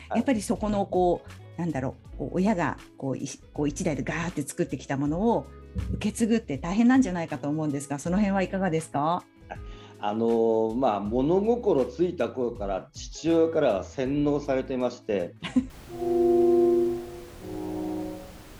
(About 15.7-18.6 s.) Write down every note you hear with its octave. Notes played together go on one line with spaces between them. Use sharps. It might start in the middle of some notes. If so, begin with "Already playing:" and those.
B2 F4
G#2 F#3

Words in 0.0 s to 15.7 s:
っぱりそこのこう、なんだろう、こう親がこういこう一台でガーって作ってきたものを受け継ぐって大変なんじゃないかと思うんですが、その辺はいかがですか？あのまあ、物心ついた頃から父親からは洗脳されてまして